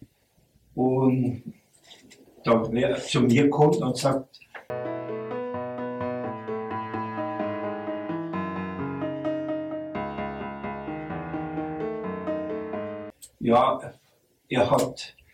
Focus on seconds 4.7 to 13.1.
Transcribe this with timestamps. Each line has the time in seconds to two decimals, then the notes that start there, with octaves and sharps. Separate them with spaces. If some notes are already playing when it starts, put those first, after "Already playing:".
Already playing: B2 A3 B3
4.85 E4
5.08 A3
5.31 B3
5.54 B2
5.78 B3
6.01 B2
6.24 A2
6.48 A3
6.71 A2
6.94 A2
7.17 D#4
7.40 G#2
7.63 G#3
7.87 D#4
8.09 E3
8.33 F#2
8.56 F#2
8.79 C#3
9.01 D#4
9.25 D#4
9.48 D#4
9.71 D#4
9.95 C#2
10.18 C#2
10.41 C#2
10.64 C#2
10.87 D#3
11.10 E2
11.33 D#3
11.57 D#3
11.80 A3
12.04 F#2
12.27 D#4
12.50 A3
12.73 G#2